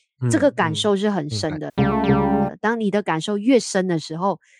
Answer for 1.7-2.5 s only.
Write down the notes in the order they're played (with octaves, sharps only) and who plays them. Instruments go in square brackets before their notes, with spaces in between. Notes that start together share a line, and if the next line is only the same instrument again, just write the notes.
[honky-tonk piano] C#2 [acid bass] G3
[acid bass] A3
[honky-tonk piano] C#2 [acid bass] G3